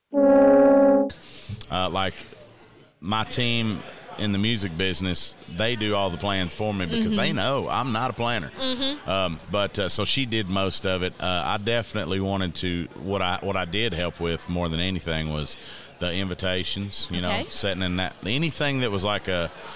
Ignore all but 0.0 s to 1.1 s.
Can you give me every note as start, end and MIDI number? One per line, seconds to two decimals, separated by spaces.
0.14 1.04 56
0.14 1.04 60
0.14 1.04 61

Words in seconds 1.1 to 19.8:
Okay, uh, like my team in the music business, they do all the plans for me because Mhm. they know I'm not a planner. Mhm. Um, but uh, so she did most of it. Uh, I definitely wanted to. What I what I did help with more than anything was the invitations. You know, setting in that anything that was like a